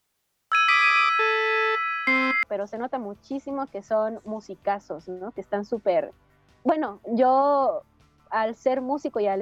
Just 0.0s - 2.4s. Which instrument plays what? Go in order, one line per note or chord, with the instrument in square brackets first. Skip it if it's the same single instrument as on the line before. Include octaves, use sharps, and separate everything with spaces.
[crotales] E6 G#6 D#7
[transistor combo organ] D6 D#6 [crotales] B6
[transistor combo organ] A4
[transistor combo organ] C4 [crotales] C7